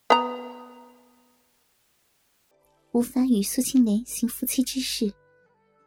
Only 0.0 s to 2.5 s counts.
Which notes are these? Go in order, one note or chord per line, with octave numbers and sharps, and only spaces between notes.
B3 A#5